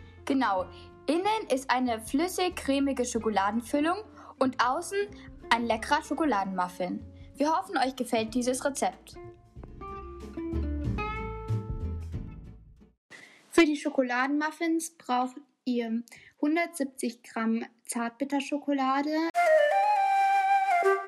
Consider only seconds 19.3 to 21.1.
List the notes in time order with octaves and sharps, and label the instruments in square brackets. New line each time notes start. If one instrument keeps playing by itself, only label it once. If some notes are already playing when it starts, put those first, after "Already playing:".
[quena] F5
D#5
D5
G5
G#5
G5
F5
G4